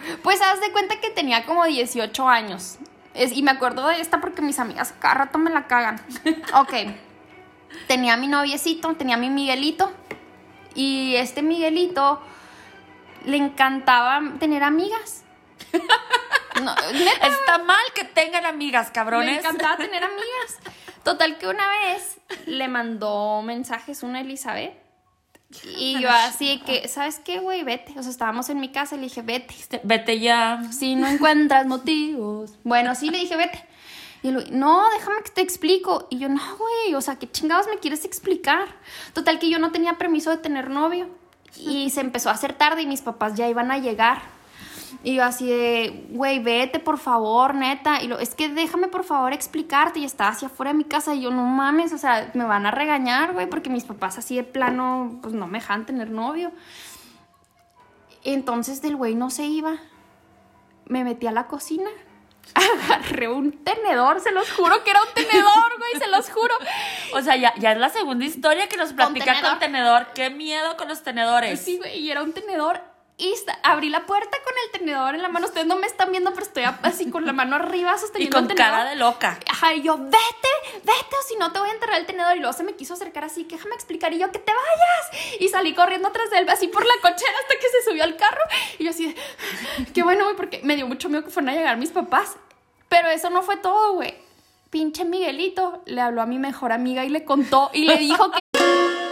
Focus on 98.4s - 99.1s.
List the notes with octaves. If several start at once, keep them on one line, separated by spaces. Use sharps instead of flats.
F4 C#5 D5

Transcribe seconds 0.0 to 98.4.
Pues haz de cuenta que tenía como 18 años. Es- y me acuerdo de esta porque mis amigas cada rato me la cagan. Ok. Tenía mi noviecito, tenía mi Miguelito. Y este Miguelito le encantaba tener amigas. No, neta, Está mal que tengan amigas, cabrones. encantaba tener amigas. Total que una vez le mandó mensajes una Elizabeth. Y yo así que, ¿sabes qué, güey? Vete. O sea, estábamos en mi casa y le dije, vete. Vete ya. Si no encuentras motivos. Bueno, sí le dije, vete. Y él, no, déjame que te explico. Y yo, no, güey, o sea, ¿qué chingados me quieres explicar? Total que yo no tenía permiso de tener novio. Y se empezó a hacer tarde y mis papás ya iban a llegar. Y yo así de, güey, vete por favor, neta. Y lo, es que déjame por favor explicarte. Y estaba hacia afuera de mi casa y yo, no mames, o sea, me van a regañar, güey, porque mis papás así de plano, pues no me dejan tener novio. Entonces del güey no se iba. Me metí a la cocina. Agarré un tenedor, se los juro que era un tenedor, güey, se los juro. O sea, ya, ya es la segunda historia que nos platica tenedor. con tenedor. Qué miedo con los tenedores. Sí, güey, y era un tenedor y abrí la puerta con el tenedor en la mano. Ustedes no me están viendo, pero estoy así con la mano arriba Y sosteniendo con el tenedor. cara de loca. Ajá, y yo, vete, vete, o si no te voy a enterrar el tenedor. Y luego se me quiso acercar así, que déjame explicar. Y yo, que te vayas. Y salí corriendo atrás de él, así por la cochera hasta que se subió al carro. Y yo así, qué bueno, güey, porque me dio mucho miedo que fueran a llegar mis papás. Pero eso no fue todo, güey. Pinche Miguelito le habló a mi mejor amiga y le contó y le dijo que